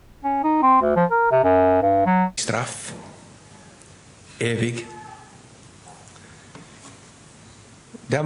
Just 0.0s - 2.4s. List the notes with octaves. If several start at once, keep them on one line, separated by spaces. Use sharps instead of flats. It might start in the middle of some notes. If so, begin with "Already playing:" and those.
C#4
D#4
C4
D2
F3
A#4
C3
F#2
G2
F#3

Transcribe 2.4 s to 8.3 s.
straff. Evig. Det